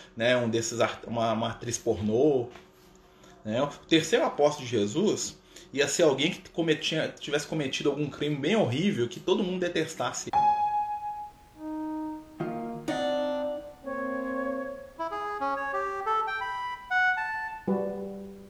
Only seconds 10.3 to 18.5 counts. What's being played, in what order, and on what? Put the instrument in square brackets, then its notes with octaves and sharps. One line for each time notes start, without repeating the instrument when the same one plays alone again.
[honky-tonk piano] G#5
[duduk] D#4
[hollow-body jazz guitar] D#3 F4 [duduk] A#3
[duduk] C4 [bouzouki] D4 [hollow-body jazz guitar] D#4 D#5 F#5
[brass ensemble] A#3 C4 [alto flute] C#5
[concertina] E4
G#4
C#4
C#5
G4
A4
G5
B5
F#5
A5
[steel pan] G3 F#4 B4